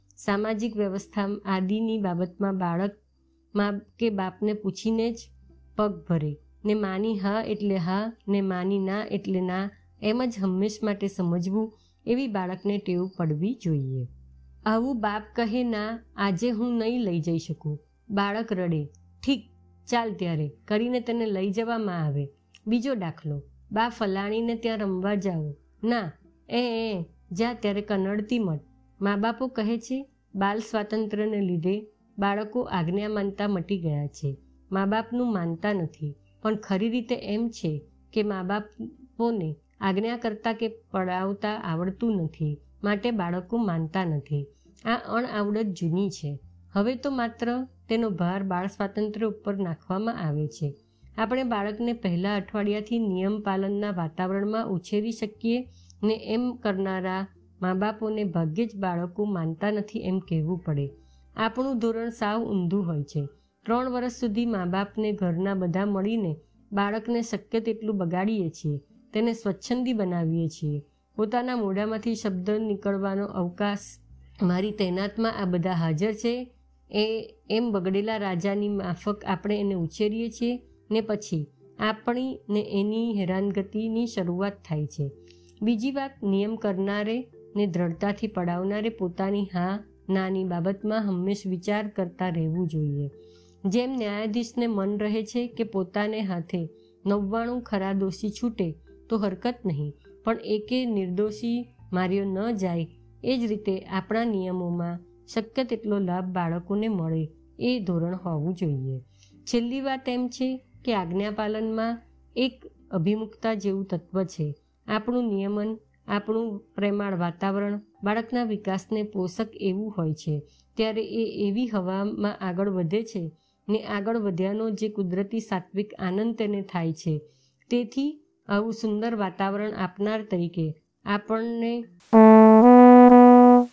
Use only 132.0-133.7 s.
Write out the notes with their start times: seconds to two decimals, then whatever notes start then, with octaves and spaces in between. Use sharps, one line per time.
132.14 A3
132.62 B3
133.10 B3